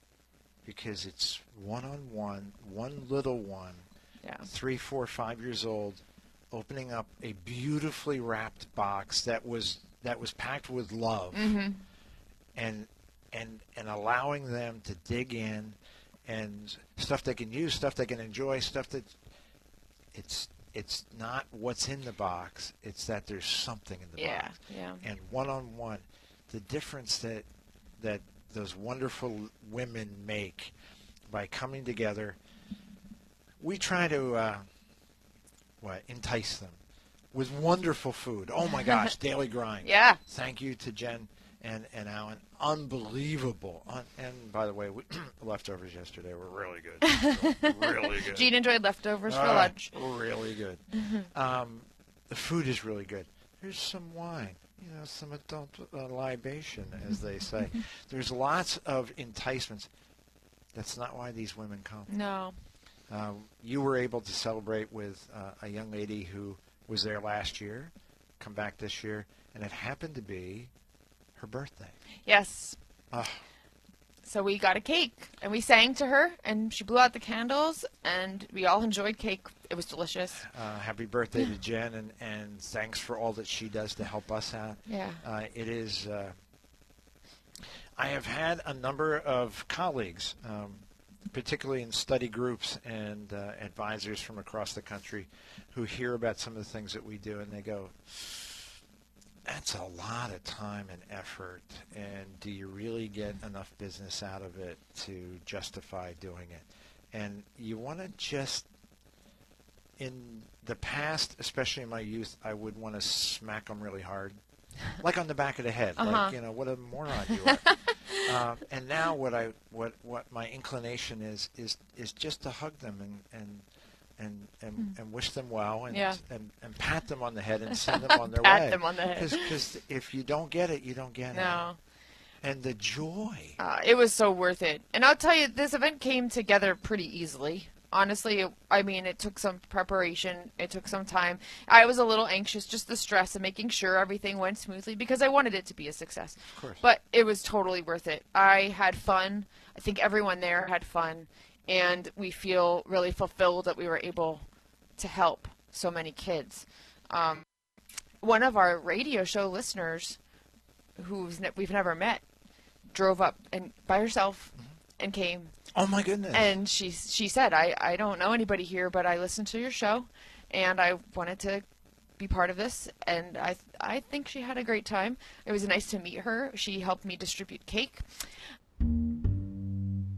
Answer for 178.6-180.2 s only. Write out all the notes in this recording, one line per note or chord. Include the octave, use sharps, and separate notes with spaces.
D#2
G2